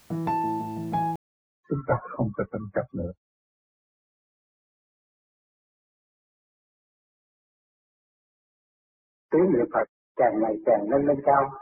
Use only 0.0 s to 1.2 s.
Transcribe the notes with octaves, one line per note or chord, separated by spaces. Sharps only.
E3
E3 A5
A2
A2
E3
E3 G#5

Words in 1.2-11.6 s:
Chúng ta không có tranh chấp nữa. Tiếng niệm Phật càng ngày càng nâng lên cao,